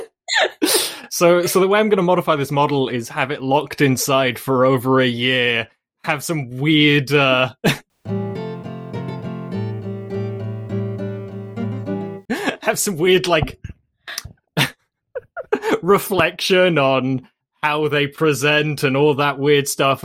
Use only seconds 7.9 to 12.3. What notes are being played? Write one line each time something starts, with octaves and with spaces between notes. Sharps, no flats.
A2 E3 G3
C3 F3 A3 A4
C3 F3 A3
C3 F3 A3 A#4
A4
C3 F3 A3
A2 G3 A4
A2 G3
A2 G3 G4
A2 G3
A2 G3 E4
A2 G3 D4
A2 G3
A2 G3 A#3
C4
A2 E3 G3 D4
E4